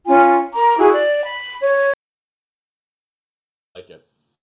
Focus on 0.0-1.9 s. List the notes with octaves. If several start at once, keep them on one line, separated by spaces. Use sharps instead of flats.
C#4 F4 G#5
A#4 A#5 D6
E4 F#4 G#4
D5
B5
C#5